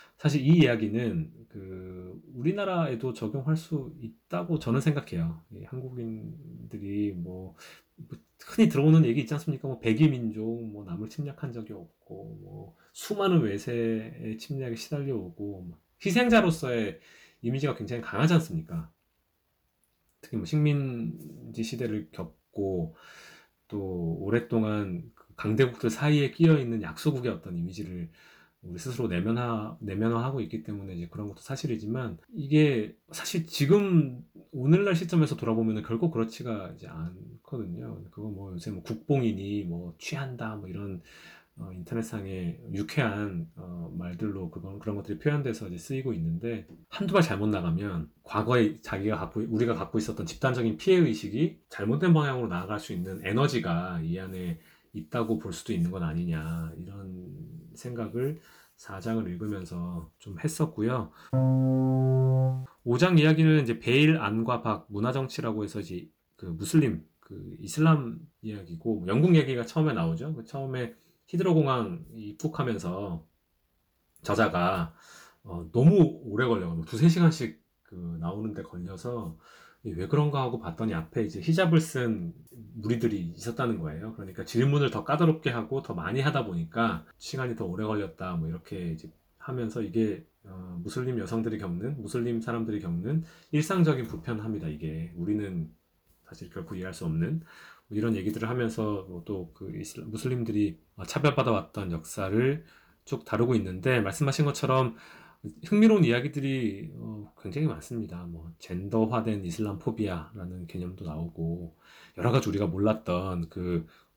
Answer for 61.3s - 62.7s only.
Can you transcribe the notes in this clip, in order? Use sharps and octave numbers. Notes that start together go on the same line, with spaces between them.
C3